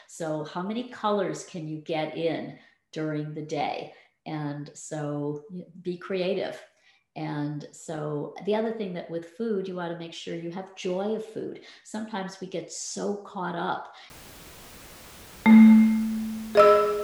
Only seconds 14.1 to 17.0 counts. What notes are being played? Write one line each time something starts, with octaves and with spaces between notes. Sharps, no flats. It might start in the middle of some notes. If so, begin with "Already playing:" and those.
A3
G#4 D#5 E6